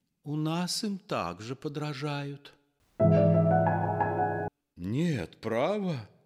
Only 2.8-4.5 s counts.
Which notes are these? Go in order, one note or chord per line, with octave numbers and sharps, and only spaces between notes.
G#2 E3 E5
D5
E5
F#5
G#5
G#5
G#5
F#5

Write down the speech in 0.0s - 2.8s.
У нас им также подражают.